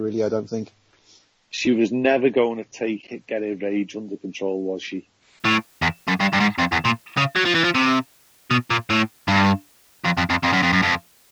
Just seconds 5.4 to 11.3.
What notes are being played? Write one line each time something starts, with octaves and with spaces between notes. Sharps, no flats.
A2
E2
F#2
G2
G2
G#2
F2
E2
A#2
C#3
F#3
F3
E3
F3
C3
B2
A#2
A2
G2
F2
F2
F2
F2
F#2
F2
F#2
F2